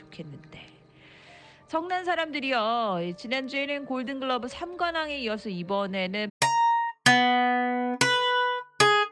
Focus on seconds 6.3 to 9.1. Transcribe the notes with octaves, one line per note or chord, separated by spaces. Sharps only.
A#5
B3
B4
G#4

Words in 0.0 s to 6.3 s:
좋겠는데. 성난 사람들이요. 지난주에는 골든글러브 3관왕에 이어서 이번에는